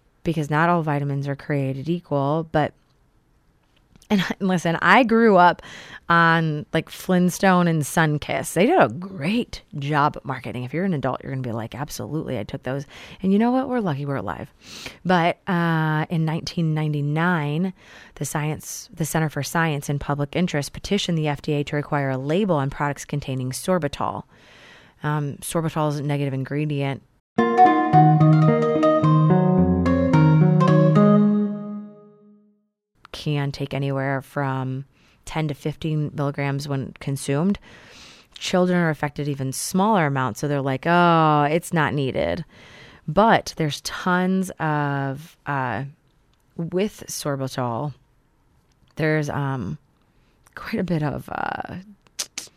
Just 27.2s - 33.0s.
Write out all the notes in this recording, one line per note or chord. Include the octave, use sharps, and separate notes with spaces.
A#3 F4
F#4
D#4 F4
D#3 F#4
D#3 D#5
F5
D#5
A#3
D#5
D#4
D#5
D#3 C5
F#3
F2
C4 C#5
D#3 A#4
F#3
C5
D#3 C#5
G#3 D#5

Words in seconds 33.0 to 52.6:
can take anywhere from 10 to 15 milligrams when consumed. Children are affected even smaller amounts so they're like oh it's not needed. But there's tons of uh, with sorbitol there's um quite a bit of uh